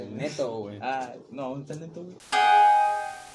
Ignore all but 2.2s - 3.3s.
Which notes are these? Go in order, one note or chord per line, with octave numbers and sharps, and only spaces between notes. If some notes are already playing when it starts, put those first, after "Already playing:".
G#4 D#5 F#5 G5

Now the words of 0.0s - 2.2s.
al Neto, güey. Ah, no, ¿dónde está el Neto, güey?